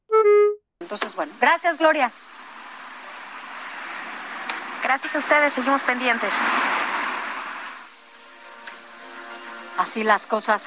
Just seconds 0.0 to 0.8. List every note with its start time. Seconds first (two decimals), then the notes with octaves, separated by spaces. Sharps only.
0.12 A4
0.23 G#4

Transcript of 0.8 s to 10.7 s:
Entonces, bueno, gracias Gloria. Gracias a ustedes, seguimos pendientes. Así las cosas.